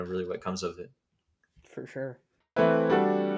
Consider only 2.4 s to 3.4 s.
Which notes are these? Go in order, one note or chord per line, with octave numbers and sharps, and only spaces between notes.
E3 A3 C4 E4 B4
G3 D4 F#4 A4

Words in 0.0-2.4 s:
really what comes of it For sure.